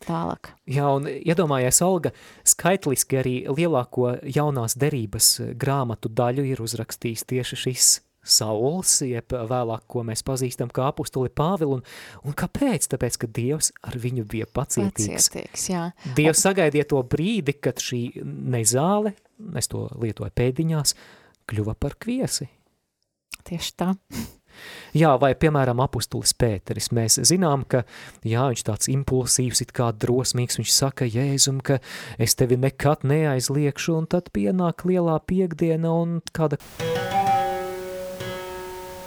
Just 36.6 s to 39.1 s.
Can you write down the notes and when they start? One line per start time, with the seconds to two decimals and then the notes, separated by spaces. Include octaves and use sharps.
36.80 E3
36.95 F#3
37.11 G3
37.27 F#3
38.20 F#3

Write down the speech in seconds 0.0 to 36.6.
tālāk. Jā, un iedomājies, Olga, skaitliski arī lielāko jaunās derības grāmatu daļu ir uzrakstījis tieši šis Sauls, jeb vēlāk, ko mēs pazīstam kā apustuli Pāvilu, un, un kāpēc? Tāpēc, ka Dievs ar viņu bija pacietīgs. pacietīgs jā. Dievs sagaidīja to brīdi, kad šī nezāle, es to lietoju pēdiņās, kļuva par kviesi. Tieši tā. Jā, vai piemēram apustulis Pēteris, mēs zinām, ka jā, viņš tāds impulsīvs, it kā drosmīgs, viņš saka Jēzum, ka es tevi nekad neaizliekšu, un tad pienāk lielā piekdiena, un kāda